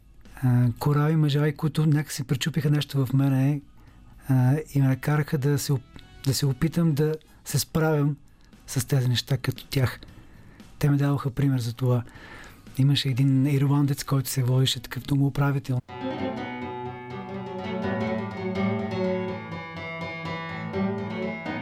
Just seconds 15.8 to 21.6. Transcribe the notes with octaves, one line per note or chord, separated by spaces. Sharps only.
B2
C4
B2 D#4
A3 C4
B2 B3 D#4
B2
B2
B2 G3 B3
G3
B2
F#3
B2
F#3 A3
A2 G3 B3
F#3 A3
A2
G3
A2
F#3
A2 G3
A2
F#3
A2
E3
E3
E3
E3
E3
A2
A2 G3
E3
F#3 A3
E3
A2 B3 D#4